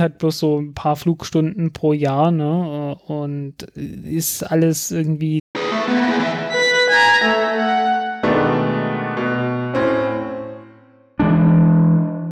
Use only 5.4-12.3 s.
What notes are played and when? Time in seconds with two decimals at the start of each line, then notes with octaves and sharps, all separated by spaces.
5.56 G#4 B4
5.72 A3
5.88 A#3 B3
6.07 E4 G#4
6.19 E3 E5
6.52 B4 B6
6.90 G#5 A#5
7.23 A3 E5
7.57 F#5
8.23 B2 D#3 G#3 A3 B3 D4
9.17 B2
9.74 A2 C4 C#4
11.20 E3 G#3 D4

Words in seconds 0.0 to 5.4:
halt bloß so ein paar Flugstunden pro Jahr, ne? Äh, und ist alles irgendwie